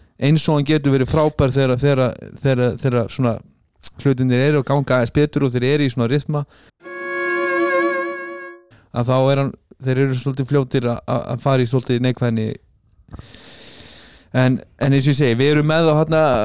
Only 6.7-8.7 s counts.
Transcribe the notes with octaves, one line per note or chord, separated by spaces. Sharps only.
F4 C#5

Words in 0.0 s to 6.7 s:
Eins og hann getur verið frábær þegar, þegar, þegar, þegar svona hlutinir eru að ganga aðeins betur og þeir eru í svona rithma